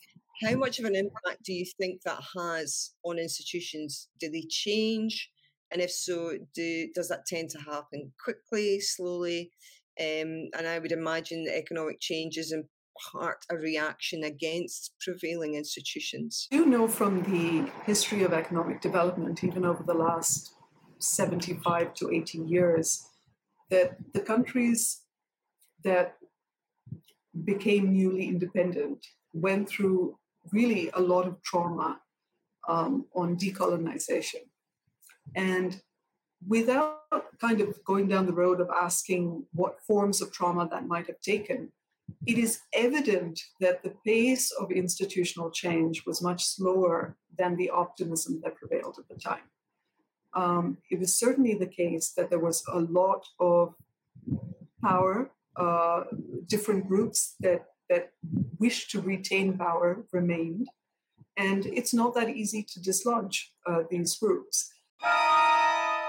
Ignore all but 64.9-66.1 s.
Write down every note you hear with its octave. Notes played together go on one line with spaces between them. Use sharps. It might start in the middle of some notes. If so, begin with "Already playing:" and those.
E4 D#5 F5 A5 A#5 D#6 F6 D7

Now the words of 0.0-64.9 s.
how much of an impact do you think that has on institutions? Do they change? And if so, do, does that tend to happen quickly, slowly? Um, and I would imagine that economic change is in part a reaction against prevailing institutions. You know from the history of economic development, even over the last 75 to 80 years, that the countries that became newly independent went through really a lot of trauma um, on decolonization. And without kind of going down the road of asking what forms of trauma that might have taken, it is evident that the pace of institutional change was much slower than the optimism that prevailed at the time. Um, it was certainly the case that there was a lot of power, uh, different groups that, that wished to retain power remained. And it's not that easy to dislodge uh, these groups.